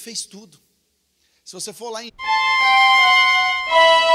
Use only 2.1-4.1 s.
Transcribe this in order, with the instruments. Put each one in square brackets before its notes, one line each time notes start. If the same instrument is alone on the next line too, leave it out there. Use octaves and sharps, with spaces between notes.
[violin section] A5 [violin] C6
[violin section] G5
F#5
[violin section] E5 [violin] B5